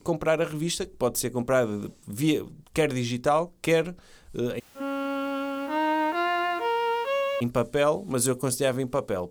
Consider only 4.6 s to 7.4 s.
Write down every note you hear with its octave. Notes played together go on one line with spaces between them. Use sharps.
C#4
D#4
F4
A#4
C#5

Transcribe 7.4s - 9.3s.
em papel, mas eu aconselhava em papel,